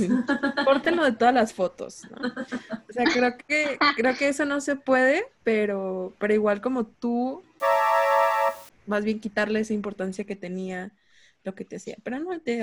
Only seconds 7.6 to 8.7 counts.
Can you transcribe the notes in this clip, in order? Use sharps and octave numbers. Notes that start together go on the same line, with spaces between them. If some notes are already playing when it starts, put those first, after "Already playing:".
C#5 E5 A5 A#5 D6